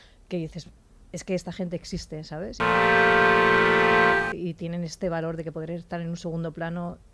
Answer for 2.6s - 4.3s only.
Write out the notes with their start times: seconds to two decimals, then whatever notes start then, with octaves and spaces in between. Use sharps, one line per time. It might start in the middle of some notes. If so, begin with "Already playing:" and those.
Already playing: A#2 F3 A3
2.73 G4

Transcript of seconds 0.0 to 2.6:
que dices, es que esta gente existe, ¿sabes?